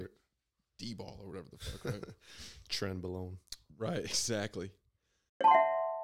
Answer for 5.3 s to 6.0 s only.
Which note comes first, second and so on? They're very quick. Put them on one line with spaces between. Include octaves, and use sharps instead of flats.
C#5 A5 C6 F#5 E5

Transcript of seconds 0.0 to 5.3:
like D-bol or whatever the fuck, right? Trenbolone. Right, exactly.